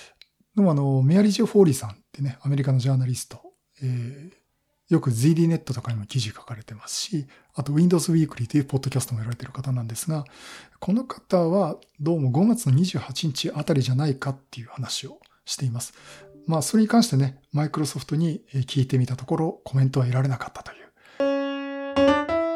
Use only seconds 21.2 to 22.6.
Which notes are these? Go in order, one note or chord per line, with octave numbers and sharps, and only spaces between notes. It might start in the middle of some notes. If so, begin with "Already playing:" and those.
Already playing: C#4
C#4
D4
E4